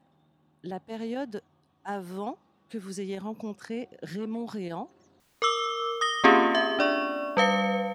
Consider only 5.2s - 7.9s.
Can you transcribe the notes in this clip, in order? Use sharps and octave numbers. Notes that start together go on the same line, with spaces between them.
A#4 D6 E6 G7
D#6 A#6 G7
A#3 C4 C#4 F4 G4 G#4
E5
D4 D5 C#6
G3 B4 F5 C#7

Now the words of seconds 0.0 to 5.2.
la période avant que vous ayez rencontré Raymond Réan,